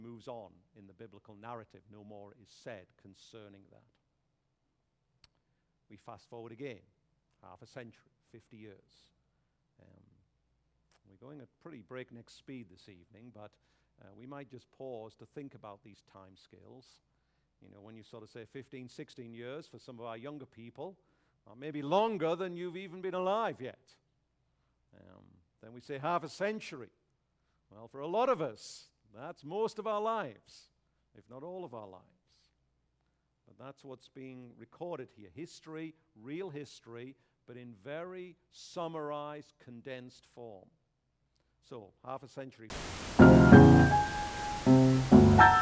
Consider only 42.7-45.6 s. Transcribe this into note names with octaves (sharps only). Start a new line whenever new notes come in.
D2 C3 F3 D#4 F6
A1 E2 C#3 G#4 G6
G#5
C3
G1 D2
F#5 A5 A#5 E6 G6 A6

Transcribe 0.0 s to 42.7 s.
moves on in the biblical narrative. No more is said concerning that. We fast forward again, half a century, 50 years. Um, we're going at pretty breakneck speed this evening, but uh, we might just pause to think about these time scales you know, when you sort of say 15, 16 years for some of our younger people, or maybe longer than you've even been alive yet. Um, then we say half a century. Well, for a lot of us, that's most of our lives, if not all of our lives. But that's what's being recorded here history, real history, but in very summarized, condensed form. So, half a century